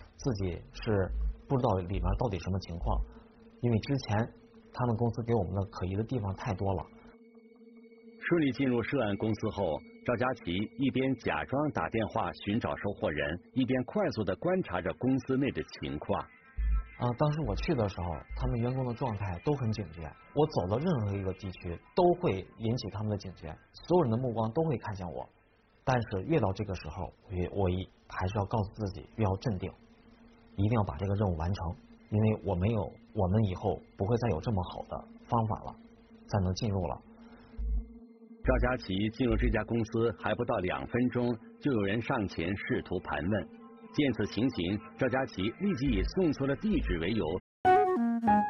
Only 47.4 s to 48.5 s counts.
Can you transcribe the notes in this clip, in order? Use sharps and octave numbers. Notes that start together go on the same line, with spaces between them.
F#4 F#5
G#4
F#4
A#3
A#3
G#3 G#5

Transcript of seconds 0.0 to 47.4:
自己是不知道里面到底什么情况，因为之前他们公司给我们的可疑的地方太多了。顺利进入涉案公司后，赵佳琪一边假装打电话寻找收货人，一边快速的观察着公司内的情况。啊，当时我去的时候，他们员工的状态都很警觉。我走到任何一个地区，都会引起他们的警觉，所有人的目光都会看向我。但是越到这个时候，我我一还是要告诉自己，越要镇定，一定要把这个任务完成，因为我没有，我们以后不会再有这么好的方法了，再能进入了。赵佳琪进入这家公司还不到两分钟，就有人上前试图盘问。见此情形，赵佳琪立即以送错了地址为由